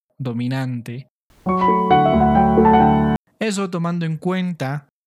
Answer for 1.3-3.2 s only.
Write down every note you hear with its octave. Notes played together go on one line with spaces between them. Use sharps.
F#3 C#6
B5
A3
D3 F#5
E5
D2
F#5
F#3 G5
A3
A5
F#5
D3 G5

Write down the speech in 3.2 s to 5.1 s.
Eso tomando en cuenta